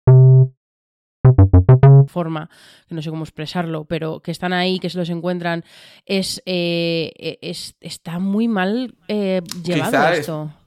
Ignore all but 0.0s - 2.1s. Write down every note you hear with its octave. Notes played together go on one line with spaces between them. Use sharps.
C3
C3
G2
F#2
C3
C#3